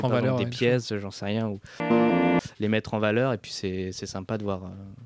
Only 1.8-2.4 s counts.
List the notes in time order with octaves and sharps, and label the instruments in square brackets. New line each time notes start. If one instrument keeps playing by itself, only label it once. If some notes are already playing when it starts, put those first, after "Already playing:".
Already playing: [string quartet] E3 A#3 D4
[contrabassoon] A#2
F2